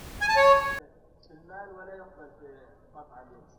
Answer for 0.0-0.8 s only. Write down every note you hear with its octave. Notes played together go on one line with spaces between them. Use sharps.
G#5
A5
C#5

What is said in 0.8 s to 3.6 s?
في المال ولا يقبل في قطع اليد.